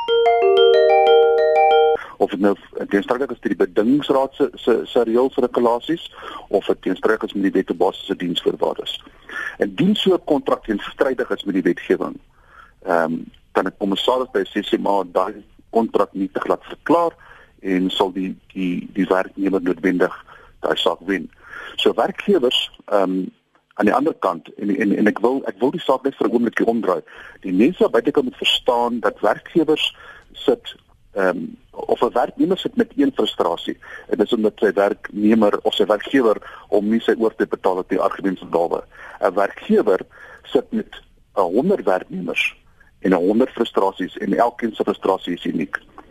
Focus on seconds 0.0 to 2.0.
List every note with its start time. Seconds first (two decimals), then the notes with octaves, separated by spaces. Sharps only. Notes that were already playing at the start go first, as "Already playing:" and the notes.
Already playing: A#5
0.08 A#4
0.26 F5
0.42 G4
0.57 A#4
0.74 D#5
0.90 G5
1.07 A#4
1.23 A#4
1.38 D#5
1.56 G5
1.71 A#4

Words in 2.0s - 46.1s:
Of dit nou teenstrydig is met die bedingingsraad se se se reëls regulasies of dit teenstrydig is met die wet op basis se diensvoorwaardes. En dien so 'n kontrak teenstrydig is met die wetgewing, ehm um, dan 'n kommissaris by sê maar daai kontrak nie te glad verklaar en sal die die die werknemer noodwendig daai saak wen. So werkgewers ehm um, aan die ander kant en en en ek wil ek wil die saak net vir 'n oomblik omdraai. Die mense wat buite kan moet verstaan dat werkgewers sit ehm um, of 'n werknemer sit met een frustrasie en dis omdat sy werknemer of sy werkgewer hom nie sy oortyd betaal het die argument van dawe. 'n Werkgewer sit met 'n 100 werknemers en 'n 100 frustrasies en elkeen se frustrasie is uniek.